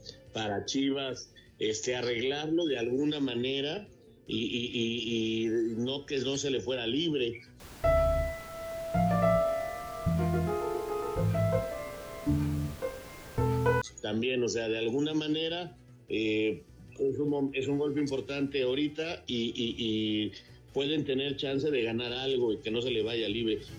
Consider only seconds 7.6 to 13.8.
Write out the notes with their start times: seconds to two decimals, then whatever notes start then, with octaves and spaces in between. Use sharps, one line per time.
7.83 E1 D2 C3 E5
8.94 A1 A2 F3 F5
9.11 D5
9.22 E5
10.06 F2 E3 G#3
10.19 F4
10.34 F4
10.47 G#4
10.61 A4
10.75 F4
10.89 G#4
11.02 A4
11.16 A1 G#2 E3 G#3 C5
11.34 E5
11.52 C5
11.71 D5
12.26 E2 D3 A3 D4
12.82 C5
13.37 E2 B2 G#3 C4 A4
13.66 B4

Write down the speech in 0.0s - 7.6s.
para Chivas este, arreglarlo de alguna manera y, no que no se le fuera libre